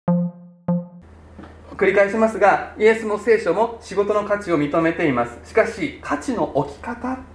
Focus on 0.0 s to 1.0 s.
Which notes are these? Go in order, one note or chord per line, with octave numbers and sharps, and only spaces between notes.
F3
F3